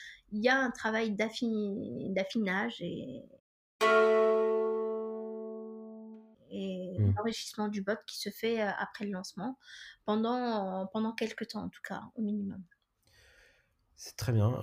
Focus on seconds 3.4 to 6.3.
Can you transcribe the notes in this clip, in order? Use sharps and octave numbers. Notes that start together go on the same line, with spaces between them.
A3 F#4 E5 F6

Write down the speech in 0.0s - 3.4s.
il y a un travail d'affinage et,